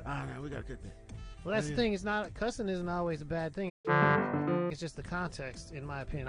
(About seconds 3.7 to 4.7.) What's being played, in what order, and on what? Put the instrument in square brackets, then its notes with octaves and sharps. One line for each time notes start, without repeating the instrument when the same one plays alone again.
[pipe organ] D3 [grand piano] F3
[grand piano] G2
G1
D3
F3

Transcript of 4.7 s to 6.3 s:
It's just the context, in my opinion.